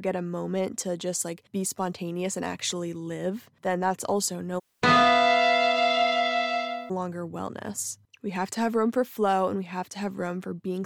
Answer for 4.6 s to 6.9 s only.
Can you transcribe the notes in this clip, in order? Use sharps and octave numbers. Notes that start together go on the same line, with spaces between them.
B3 E5 F5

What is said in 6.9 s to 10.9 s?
longer wellness. We have to have room for flow and we have to have room for being